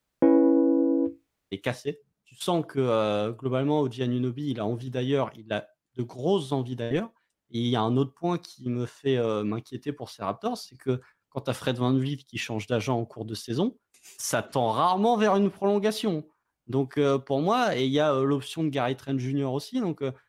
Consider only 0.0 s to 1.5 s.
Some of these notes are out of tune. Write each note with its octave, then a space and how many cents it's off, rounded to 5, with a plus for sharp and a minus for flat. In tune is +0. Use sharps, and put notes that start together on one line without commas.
C#4 -15 E4 +0 B4 -10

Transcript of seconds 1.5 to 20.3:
est cassée. Tu sens que euh, globalement, Oji Anunobi, il a envie d'ailleurs, il a de grosses envies d'ailleurs. Et il y a un autre point qui me fait m'inquiéter pour ces Raptors, c'est que quand tu as Fred Van Vliet qui change d'agent en cours de saison, ça tend rarement vers une prolongation. Donc euh, pour moi, et il y a euh, l'option de Gary Trent Jr. aussi. Donc euh,